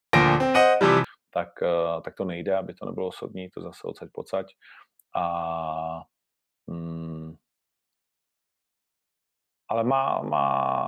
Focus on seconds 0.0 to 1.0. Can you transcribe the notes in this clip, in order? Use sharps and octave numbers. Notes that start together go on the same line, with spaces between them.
D2 A#2 F3 A#6 D7
C4
C5 D#5 F#5 D#7
C3 E3 F3 G3